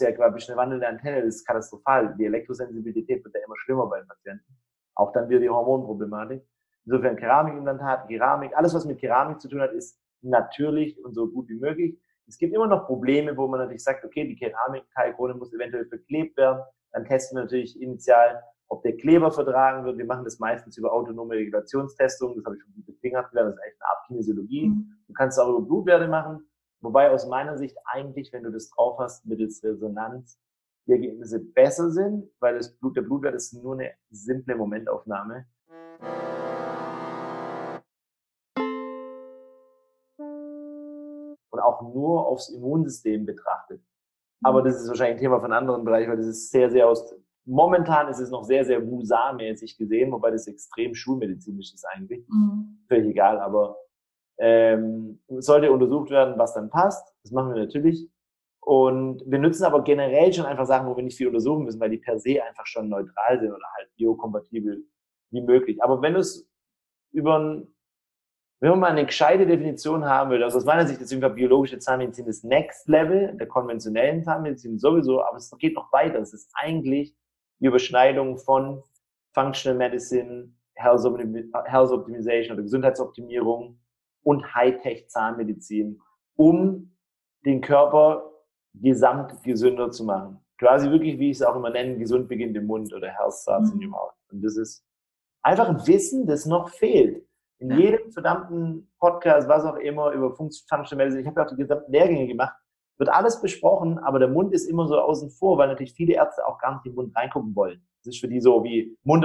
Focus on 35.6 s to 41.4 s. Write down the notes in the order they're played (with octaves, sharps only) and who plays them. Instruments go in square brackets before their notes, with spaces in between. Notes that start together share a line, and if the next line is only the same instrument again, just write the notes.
[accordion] E3
C3 E3 F3 G3 A#3 B3
[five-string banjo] C4 A4
[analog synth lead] D4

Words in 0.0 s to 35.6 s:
du ja quasi eine wandelnde Antenne, das ist katastrophal. Die Elektrosensibilität wird ja immer schlimmer bei den Patienten. Auch dann wieder die Hormonproblematik. Insofern Keramikimplantat, Keramik, alles was mit Keramik zu tun hat, ist natürlich und so gut wie möglich. Es gibt immer noch Probleme, wo man natürlich sagt, okay, die Keramikteilkrone muss eventuell verklebt werden. Dann testen wir natürlich initial, ob der Kleber vertragen wird. Wir machen das meistens über autonome Regulationstestungen. Das habe ich schon mit gefingert gelernt. Das ist eigentlich eine Art Kinesiologie. Mhm. Du kannst es auch über Blutwerte machen. Wobei aus meiner Sicht eigentlich, wenn du das drauf hast, mittels Resonanz, die Ergebnisse besser sind, weil das Blut, der Blutwert ist nur eine simple Momentaufnahme